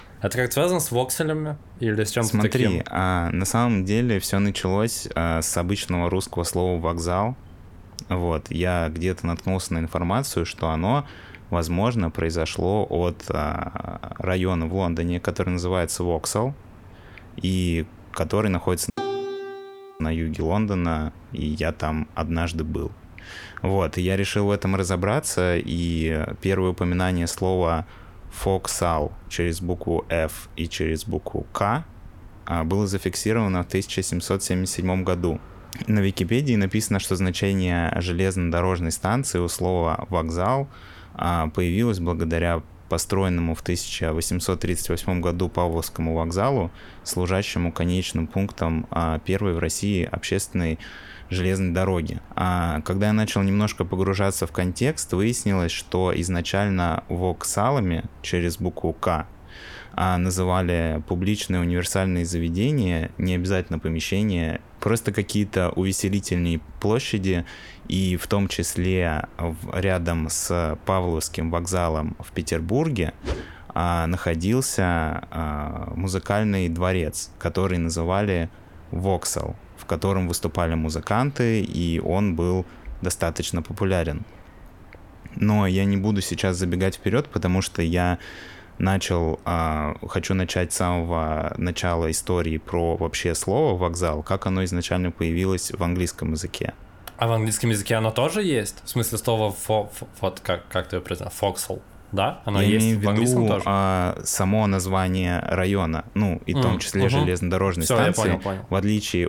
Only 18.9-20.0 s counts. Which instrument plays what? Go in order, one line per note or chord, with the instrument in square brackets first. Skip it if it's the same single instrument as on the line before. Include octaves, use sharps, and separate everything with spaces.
[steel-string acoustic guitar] G4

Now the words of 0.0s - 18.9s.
Это как связано с вокселями или с чем-то Смотри, таким? А, на самом деле все началось а, с обычного русского слова «вокзал». Вот, я где-то наткнулся на информацию, что оно, возможно, произошло от а, района в Лондоне, который называется Воксел, и который находится